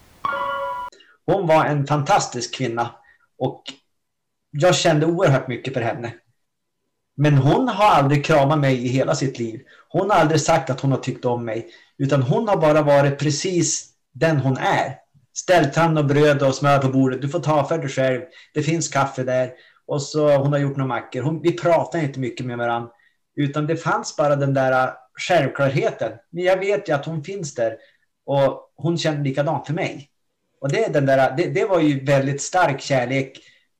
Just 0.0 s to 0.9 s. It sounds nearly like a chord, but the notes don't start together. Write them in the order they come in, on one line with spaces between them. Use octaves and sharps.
C#6 F6 C#5 B5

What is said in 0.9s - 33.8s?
hon var en fantastisk kvinna och jag kände oerhört mycket för henne. Men hon har aldrig kramat mig i hela sitt liv. Hon har aldrig sagt att hon har tyckt om mig. Utan hon har bara varit precis den hon är. Ställt fram och bröd och smör på bordet. Du får ta för dig själv. Det finns kaffe där. Och så hon har gjort några mackor. Hon, vi pratar inte mycket med varandra. Utan det fanns bara den där äh, självklarheten. Men jag vet ju att hon finns där. Och hon känner likadant för mig. Och det, den där, äh, det, det var ju väldigt stark kärlek.